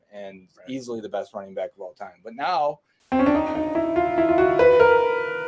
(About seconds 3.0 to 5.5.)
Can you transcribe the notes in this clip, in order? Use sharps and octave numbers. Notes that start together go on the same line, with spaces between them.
C4
C#4
D4
D#4
D#4
E4
F4
E4
F4
F#4
B4
A#4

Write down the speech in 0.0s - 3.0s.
and Right. easily the best running back of all time. But now